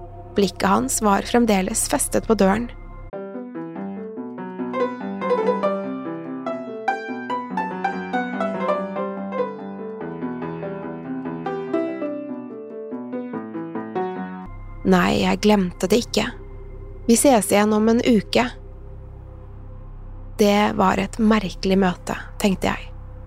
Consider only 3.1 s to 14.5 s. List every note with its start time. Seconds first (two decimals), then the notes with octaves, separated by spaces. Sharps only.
3.13 G3
3.34 B3
3.55 E3
3.76 G2
3.97 A3
4.17 B2
4.38 F#3
4.59 B2
4.73 C5
4.80 B3 B4
5.00 G2
5.21 F#3 C5
5.30 B4
5.38 A4
5.42 G2 B4
5.63 G3 D5
5.84 C3
6.05 E3
6.25 C3
6.46 B2 E5
6.67 A3
6.88 A3 G5
7.08 B2
7.29 B3 B5
7.50 F#2
7.57 A5
7.71 F#3
7.84 G5
7.93 F#2
8.13 B3 F#5
8.33 G2
8.40 E5
8.54 F#3
8.60 C5
8.68 D5
8.75 G2
8.96 G3 C5
9.17 G2
9.32 C5
9.38 D3 B4
9.58 G2
9.79 A3
10.01 E2
10.21 B2
10.42 E2
10.62 G3
10.83 E2
11.05 C3
11.25 E2
11.46 B3 G4
11.67 C3
11.73 E4
11.87 G3
12.02 D4
12.08 C3
12.29 B2
12.50 A3
12.70 A3
12.91 B2
13.13 B3
13.33 A2
13.54 E3
13.75 A2
13.95 F#3 F#4
14.16 F#2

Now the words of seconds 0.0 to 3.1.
Blikket hans var fremdeles festet på døren.